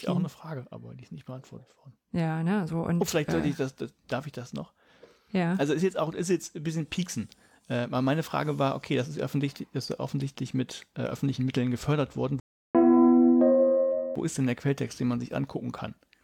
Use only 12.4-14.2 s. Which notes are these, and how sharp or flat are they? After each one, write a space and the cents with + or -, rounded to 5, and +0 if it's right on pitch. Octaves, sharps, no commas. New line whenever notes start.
B3 +20 E4 +35
C5 +35 D#5 +0